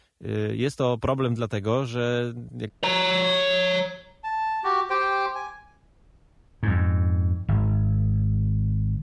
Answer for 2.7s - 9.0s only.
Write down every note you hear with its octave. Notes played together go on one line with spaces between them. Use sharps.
C#5 A#5
A5
F#4 G4
G4 C5 G5
G#5
F2 G#2
G#1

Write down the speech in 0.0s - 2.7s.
E, jest to problem dlatego, że